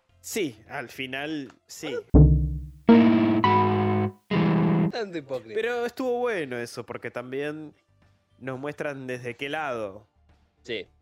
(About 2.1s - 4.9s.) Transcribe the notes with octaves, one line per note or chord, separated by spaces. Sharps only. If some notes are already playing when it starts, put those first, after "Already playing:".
C2 D3 D#3
A2 A#3 D#4 E4
G#2 F#4 B5
E3 G3 G#3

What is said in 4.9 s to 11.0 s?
Hipócrita. Pero estuvo bueno eso, porque también nos muestran desde qué lado Sí,